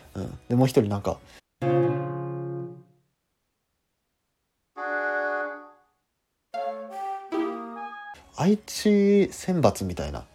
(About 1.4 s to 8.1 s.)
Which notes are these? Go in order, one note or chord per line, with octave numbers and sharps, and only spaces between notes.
C#3 C#4 F4 C5
C#3 F3
D4 F#4 G#4
A3 C#5 F5
G4 G5
A#3 E4 G4 D#6
G#5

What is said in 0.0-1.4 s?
うん、でもう一人なんか